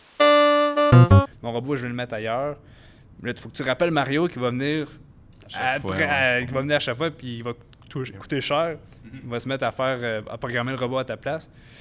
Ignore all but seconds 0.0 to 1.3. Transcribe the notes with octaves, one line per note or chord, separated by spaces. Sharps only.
D4
D4
B2 F3
G2 C#4